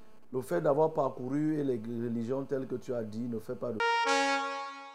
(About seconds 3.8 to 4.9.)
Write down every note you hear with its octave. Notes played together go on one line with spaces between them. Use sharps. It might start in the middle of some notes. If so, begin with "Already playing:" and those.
Already playing: A#4
C#4